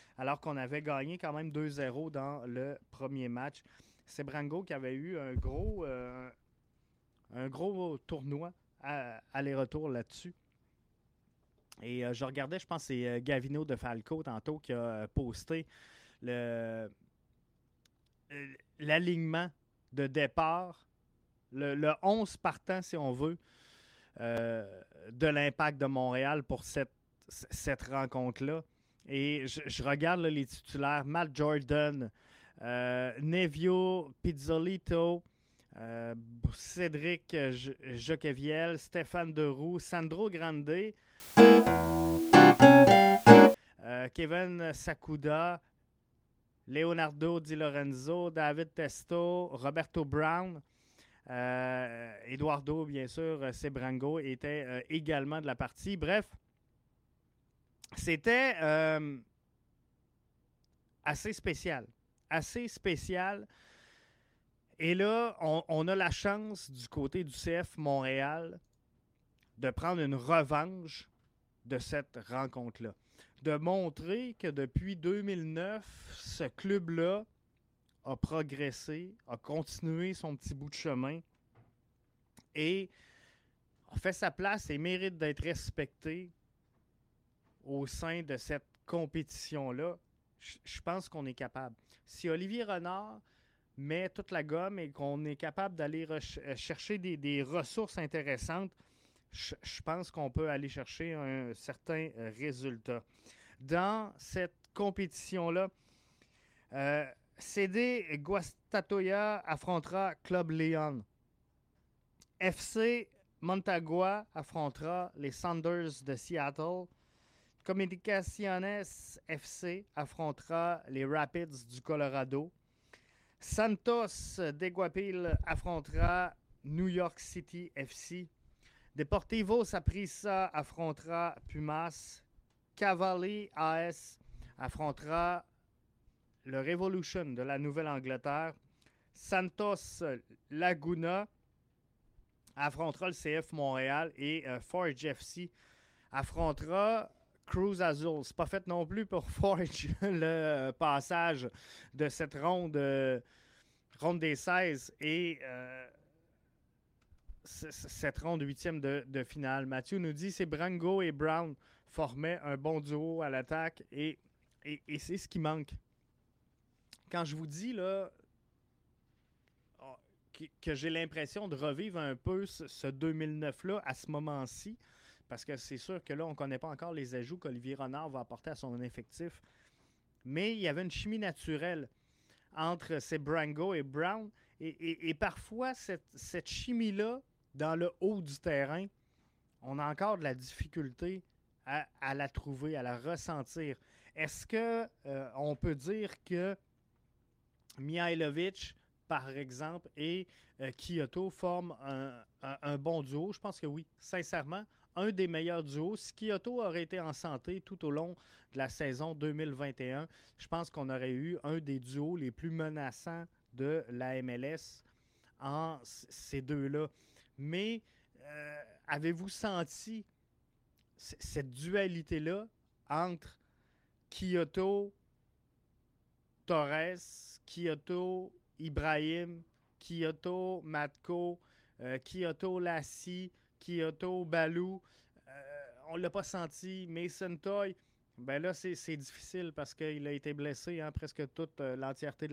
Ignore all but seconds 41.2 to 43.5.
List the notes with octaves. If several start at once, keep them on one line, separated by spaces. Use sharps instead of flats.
G#3 A#3 B3 E4
E2
C3 E3 G3 D4 F4 F#4
C3 C#4
G3 F5
G#3 A#3 C#4 D4 E4 F#4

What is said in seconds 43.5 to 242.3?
euh, Kevin Sakuda, Leonardo Di Lorenzo, David Testo, Roberto Brown, euh, Eduardo, bien sûr, Sebrango était également de la partie. Bref, c'était assez spécial. Assez spécial. Et là, on, a la chance du côté du CF Montréal de prendre une revanche de cette rencontre-là. De montrer que depuis 2009, ce club-là a progressé, a continué son petit bout de chemin et a fait sa place et mérite d'être respecté au sein de cette compétition-là. Je pense qu'on est capable. Si Olivier Renard met toute la gomme et qu'on est capable d'aller euh, chercher des, ressources intéressantes, je, pense qu'on peut aller chercher un certain euh, résultat. Dans cette compétition-là, euh, CD Guastatoya affrontera Club Leon. FC Montagua affrontera les Sanders de Seattle. Comunicaciones FC affrontera les Rapids du Colorado. Santos Deguapil affrontera New York City FC. Deportivo Saprissa affrontera Pumas. Cavalli AS affrontera le Revolution de la Nouvelle-Angleterre. Santos Laguna affrontera le CF Montréal et euh, Forge FC affrontera Cruz Azul. C'est pas fait non plus pour Forge le passage de cette ronde, euh, ronde des 16 et euh, cette ronde huitième de, finale. Mathieu nous dit c'est Brango et Brown formaient un bon duo à l'attaque et, c'est ce qui manque. Quand je vous dis là oh, que, j'ai l'impression de revivre un peu ce, ce 2009-là à ce moment-ci, parce que c'est sûr que là, on ne connaît pas encore les ajouts qu'Olivier Renard va apporter à son effectif. Mais il y avait une chimie naturelle entre ces Brango et Brown. Et, parfois, cette, chimie-là, dans le haut du terrain, on a encore de la difficulté à, la trouver, à la ressentir. Est-ce que euh, on peut dire que Mihailovic, par exemple, et euh, Kyoto forment un, bon duo? Je pense que oui, sincèrement un des meilleurs duos. Si Kyoto aurait été en santé tout au long de la saison 2021, je pense qu'on aurait eu un des duos les plus menaçants de la MLS en ces deux-là. Mais euh, avez-vous senti cette dualité-là entre Kyoto, Torres, Kyoto, Ibrahim, Kyoto, Matko, euh, Kyoto, Lassie, Kyoto, Balou, euh, on ne l'a pas senti. Mason Toy, ben là, c'est difficile parce qu'il a été blessé hein, presque toute euh, l'entièreté de